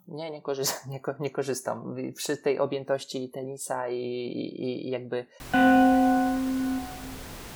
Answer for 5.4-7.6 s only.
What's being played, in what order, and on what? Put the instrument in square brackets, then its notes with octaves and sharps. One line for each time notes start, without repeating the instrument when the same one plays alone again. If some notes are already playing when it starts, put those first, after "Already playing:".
[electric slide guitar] C4 F#5